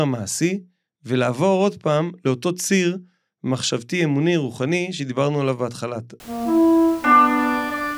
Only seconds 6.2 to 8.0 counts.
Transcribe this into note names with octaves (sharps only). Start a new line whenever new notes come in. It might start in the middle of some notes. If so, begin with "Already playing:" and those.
A#3
E4
B3 D4
D5
D5